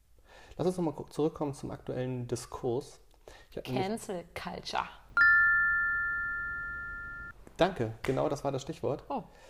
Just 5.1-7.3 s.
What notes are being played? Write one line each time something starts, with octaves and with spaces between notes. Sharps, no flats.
F6 A6